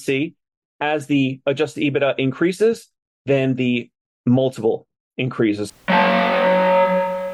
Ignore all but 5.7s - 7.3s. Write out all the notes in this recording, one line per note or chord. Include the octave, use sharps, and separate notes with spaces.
F#3 A5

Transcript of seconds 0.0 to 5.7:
see, as the adjusted EBITDA increases, then the multiple increases.